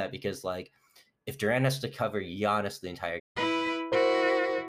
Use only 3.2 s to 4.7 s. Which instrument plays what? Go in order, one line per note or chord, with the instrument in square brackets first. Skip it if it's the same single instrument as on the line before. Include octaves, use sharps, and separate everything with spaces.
[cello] E4 B4
[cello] E4 F#4 [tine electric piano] A#4 C5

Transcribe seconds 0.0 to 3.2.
that because, like, if Durant has to cover Giannis the entire